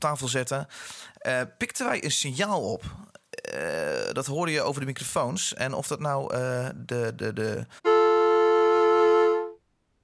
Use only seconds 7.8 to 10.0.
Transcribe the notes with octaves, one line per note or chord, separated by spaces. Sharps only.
F4 A4